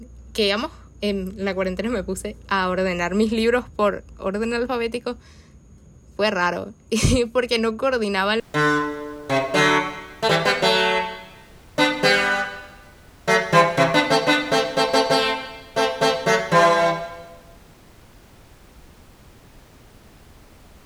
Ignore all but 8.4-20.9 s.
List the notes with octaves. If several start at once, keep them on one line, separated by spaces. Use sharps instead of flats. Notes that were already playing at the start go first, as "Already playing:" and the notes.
D3
C3
D3 F#3
A3
E3 G3
G3 B3
F#3 A3
B3 D4
G3 B3
F#3 A3
E3 G3
C3 E3
B3 D4
A3 C4
B3 D4
A3 C4
A3 C4
A3 C4
A3 C4
A3 C4
A3 C4
F#3 A3
E3 G3